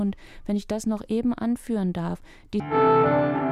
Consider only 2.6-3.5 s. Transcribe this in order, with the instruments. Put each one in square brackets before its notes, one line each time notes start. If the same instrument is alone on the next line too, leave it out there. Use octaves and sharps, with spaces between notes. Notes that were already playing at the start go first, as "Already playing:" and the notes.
Already playing: [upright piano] D2
[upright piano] C3 E3 [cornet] A4
[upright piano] D2 [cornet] D4
[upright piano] C3 E3